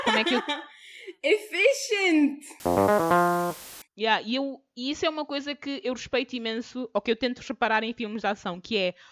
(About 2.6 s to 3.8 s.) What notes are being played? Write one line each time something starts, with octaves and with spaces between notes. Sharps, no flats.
F2
G2
G#3
E3
F3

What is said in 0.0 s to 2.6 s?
Como é que eu... Efficient!